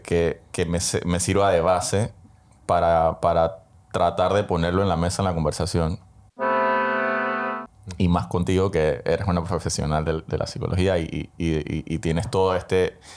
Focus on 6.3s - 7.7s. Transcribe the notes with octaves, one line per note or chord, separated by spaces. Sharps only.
C3 A3 B3